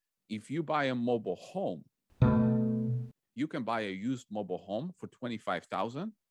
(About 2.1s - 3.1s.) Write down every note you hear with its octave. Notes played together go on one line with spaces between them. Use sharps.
B2 A3